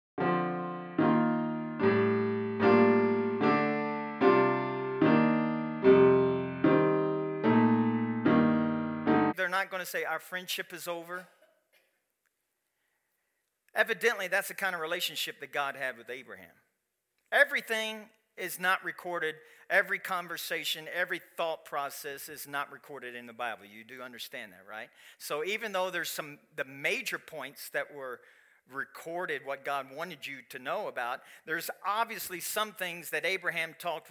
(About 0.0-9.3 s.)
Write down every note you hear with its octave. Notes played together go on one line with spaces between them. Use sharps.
D3 F3 C4
D#3 A#3 F4
A2 G3 D4
A2 G3 A#3 D4 F4
D3 A3 D4
C3 G3 D4 F4
D#3 A#3 D4
F2 C3 G3
D#3 G3 C4
A#2 A3 D#4
G2 D#3 A#3
G2 D3 A3 D#4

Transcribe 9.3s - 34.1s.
They're not going to say, Our friendship is over. Evidently, that's the kind of relationship that God had with Abraham. Everything is not recorded. Every conversation, every thought process is not recorded in the Bible. You do understand that, right? So even though there's some the major points that were recorded what God wanted you to know about, there's obviously some things that Abraham talked